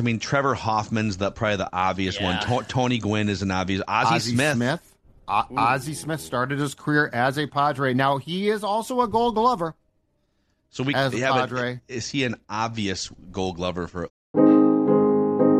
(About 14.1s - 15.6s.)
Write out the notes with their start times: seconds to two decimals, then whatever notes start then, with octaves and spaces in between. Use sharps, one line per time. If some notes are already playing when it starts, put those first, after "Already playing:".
14.34 D#3 G#3 C4 D#4
14.86 D#3 G#3 C4 D#4
15.38 D#3 G#3 C4 D#4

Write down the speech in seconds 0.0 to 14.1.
I mean, Trevor Hoffman's the probably the obvious one. Yeah. To- Tony Gwynn is an obvious. Ozzie, Ozzie Smith. Smith. O- Ozzie Smith started his career as a Padre. Now he is also a Gold Glover. So we As a yeah, but Padre. is he an obvious Gold Glover for?